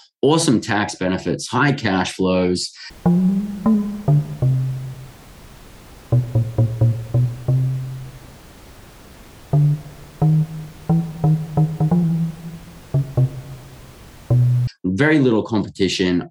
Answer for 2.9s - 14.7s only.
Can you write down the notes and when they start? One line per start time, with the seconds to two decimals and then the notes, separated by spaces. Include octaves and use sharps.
3.06 F3
3.17 F#3
3.29 G3
3.40 G#3
3.66 A3
3.74 G#3
4.08 D3
4.42 C3
6.12 B2
6.35 A#2
6.58 A#2
6.81 A#2
7.14 B2
7.48 C3
9.53 D3
10.22 D#3
10.89 E3
11.24 D#3
11.57 D#3
11.80 D#3
11.91 F3
12.03 E3
12.94 C#3
13.17 C3
14.30 B2